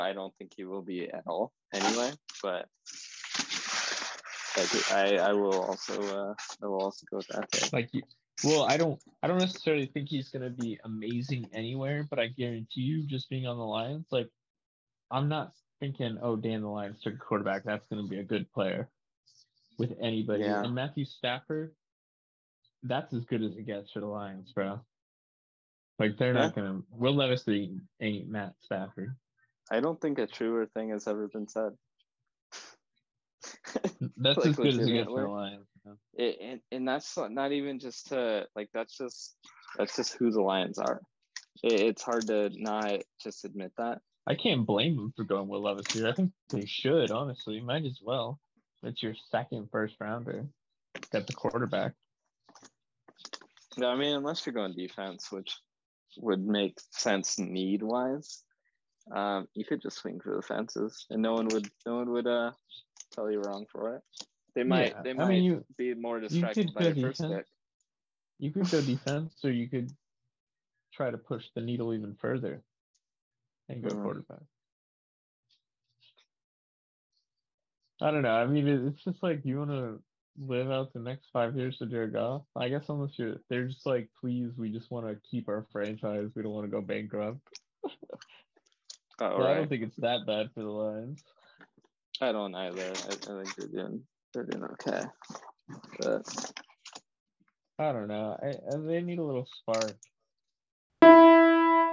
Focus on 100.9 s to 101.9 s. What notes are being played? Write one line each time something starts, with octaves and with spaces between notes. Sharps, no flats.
E4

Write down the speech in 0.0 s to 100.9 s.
I don't think he will be at all anyway, but. but I, I will also uh, I will also go with that. There. like you well i don't i don't necessarily think he's going to be amazing anywhere but i guarantee you just being on the lions like i'm not thinking oh dan the lions took a quarterback. That's going to be a good player with anybody. Yeah. and matthew stafford that's as good as it gets for the lions bro. Like they're not going to will levis ain't, matt stafford. I don't think a truer thing has ever been said. that's Like, as good as it gets for the lions you know? it, and, and that's not- not even just to like that's just that's just who the lions are. It, it's hard to not just admit that I can't blame them for going with Levis here. I think they should, honestly. Might as well. It's your second first rounder. Get the quarterback. No, i mean unless you're going defense which would make sense need wise um you could just swing for the fences and no one would no one would uh tell you wrong for it they might Yeah, they I might mean, you- be more distracted could by your first pick You could go defense, or you could try to push the needle even further and go Mhm. quarterback. I don't know. I mean, it's just like you want to live out the next five years with Jared Goff. I guess unless you're, they're just like, please, we just want to keep our franchise. We don't want to go bankrupt. oh, But I don't think it's that bad for the Lions. I don't either I, I think they're doing they're doing okay but I don't know. I, I they need a little spark.